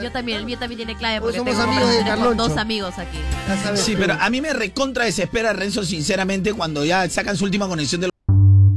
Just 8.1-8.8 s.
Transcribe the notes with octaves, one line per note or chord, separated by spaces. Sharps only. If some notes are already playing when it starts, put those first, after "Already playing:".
G2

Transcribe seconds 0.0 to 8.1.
yo también, el mío también tiene clave porque somos tengo amigos de con dos amigos aquí. Sabes Sí, tú. pero a mí me recontra desespera Renzo, sinceramente, cuando ya sacan su última conexión del